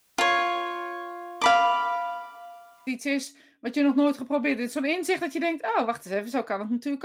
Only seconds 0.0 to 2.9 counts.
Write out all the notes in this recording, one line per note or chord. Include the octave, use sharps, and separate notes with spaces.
F4 C#5
F5 B5 D6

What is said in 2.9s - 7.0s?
iets is wat je nog nooit geprobeerd hebt. Zo'n inzicht dat je denkt, oh, wacht eens even, zo kan het natuurlijk